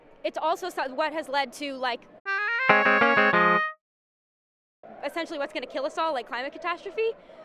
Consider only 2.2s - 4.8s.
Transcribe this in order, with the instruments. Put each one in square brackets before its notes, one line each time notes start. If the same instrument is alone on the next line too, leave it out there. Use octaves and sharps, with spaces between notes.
[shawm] G4
G#4
A#4
C5
[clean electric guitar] G#3 C4 [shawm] C#5
[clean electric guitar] G#3 C4
A#3 C#4
G#3 C4
[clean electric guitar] F3 G#3 [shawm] D#5